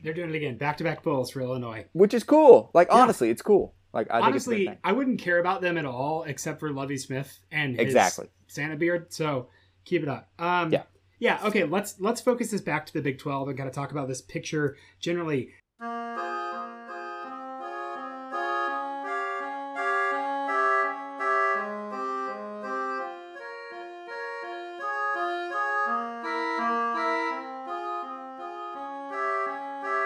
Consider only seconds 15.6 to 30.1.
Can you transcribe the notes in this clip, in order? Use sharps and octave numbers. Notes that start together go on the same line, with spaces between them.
A#3
F4 G#4 C5
A#3
F4 G#4 C5
C4
F4 G#4 C#5
C4
F4 G#4 C#5
C#4
G4 C#5 F5
C#4
G4 C#5 F5
C#4
G4 C#5 E5
C#4
G4 C#5 E5
G#3
C4 G4 C5
G#3
C4 G4 C5
F4
A#4 C#5
F4
A#4 C#5
F4
G#4 C#5
F4
G#4 C#5
A#3
E4 A#4 E5
A#3
E4 A#4 E5
C4
F4 G#4
C4
F4 G#4
C#4
G4 C#5 E5
C#4
G4 C#5 E5